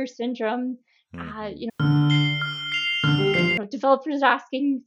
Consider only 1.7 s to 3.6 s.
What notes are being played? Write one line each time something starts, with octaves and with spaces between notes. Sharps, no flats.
D3 F6
C7 G7
F6
C7 F7
D3 F6
G3
F3 C7 F7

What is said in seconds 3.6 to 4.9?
know, developers are asking,